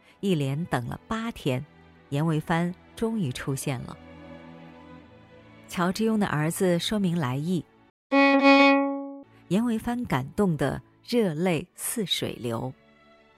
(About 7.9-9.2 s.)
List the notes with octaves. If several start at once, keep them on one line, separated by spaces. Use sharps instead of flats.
C#4
C#4